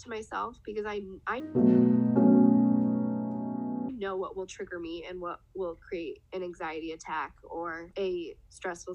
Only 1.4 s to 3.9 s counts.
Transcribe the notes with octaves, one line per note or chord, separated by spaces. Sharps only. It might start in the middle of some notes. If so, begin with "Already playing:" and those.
Already playing: D#4
B2 F#3 A3
B2 F#3 A3 C#4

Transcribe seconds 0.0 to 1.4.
to myself because I I